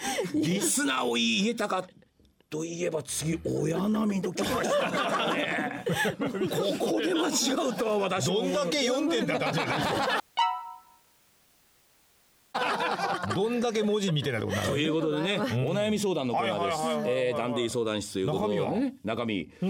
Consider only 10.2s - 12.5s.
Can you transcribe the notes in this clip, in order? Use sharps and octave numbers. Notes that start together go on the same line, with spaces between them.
F#5 A#5 B5 E6